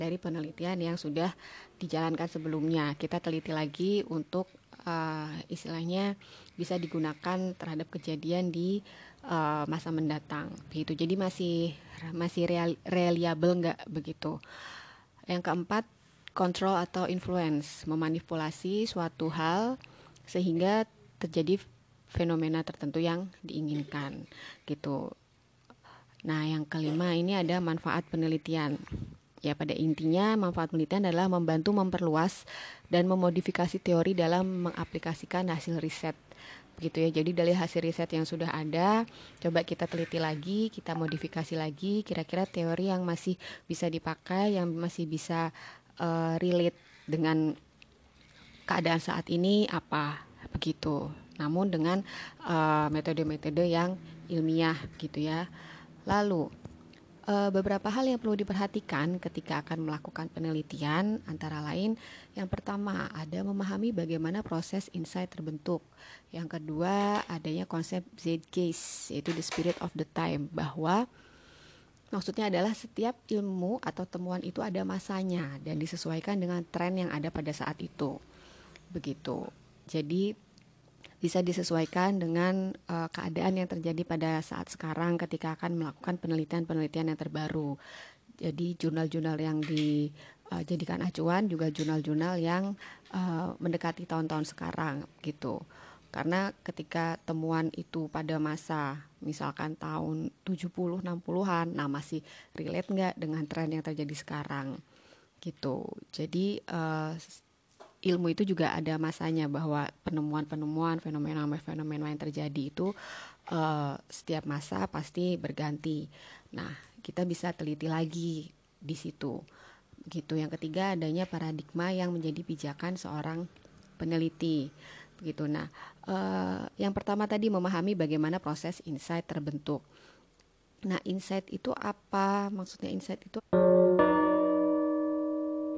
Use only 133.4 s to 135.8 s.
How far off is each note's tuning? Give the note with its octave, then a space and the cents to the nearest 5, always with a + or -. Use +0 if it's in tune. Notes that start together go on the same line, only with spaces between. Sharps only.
F#3 -35 G#4 +0 D5 +0
D#4 +0 B4 -20 D5 -25